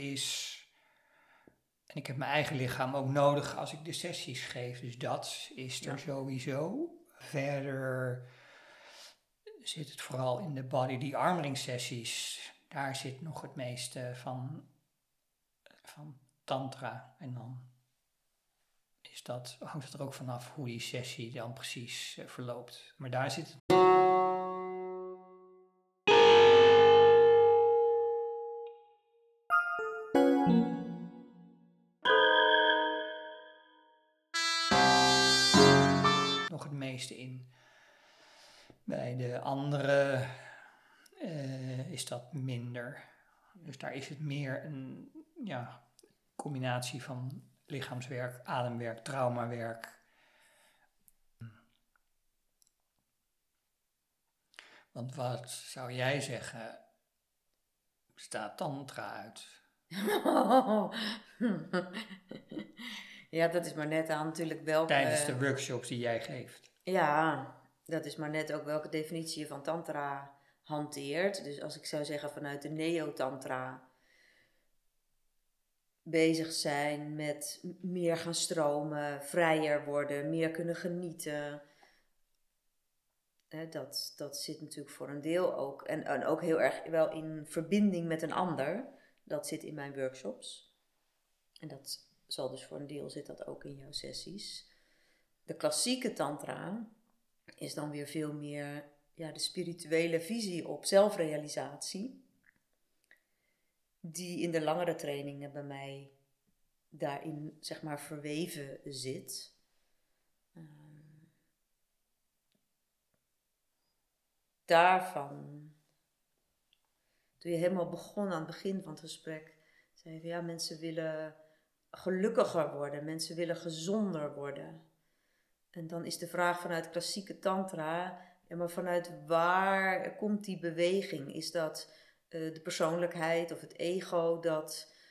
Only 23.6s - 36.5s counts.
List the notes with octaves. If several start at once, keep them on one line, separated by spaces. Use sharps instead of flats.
F#3
G#4 A#4
F5 D#6 F6
A4
C#4 F4 B4 C#5 F#5 G#5
F3 A#3
D#4 A4 B4 C5 C6 G6 G#6
E4
C2 G4
F#2 C#3
A4 D6